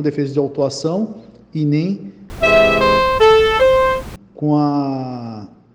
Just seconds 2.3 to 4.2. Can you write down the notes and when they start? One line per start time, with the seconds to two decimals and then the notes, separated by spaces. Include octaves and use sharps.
2.42 C3 E3 G#3 E5
2.81 C5
3.21 A4
3.60 C5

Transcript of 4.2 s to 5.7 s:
com, a,